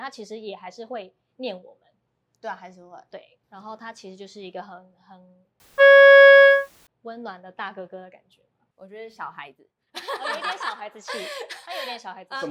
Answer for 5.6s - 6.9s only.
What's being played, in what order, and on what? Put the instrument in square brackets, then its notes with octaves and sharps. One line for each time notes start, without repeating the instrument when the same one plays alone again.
[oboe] C#5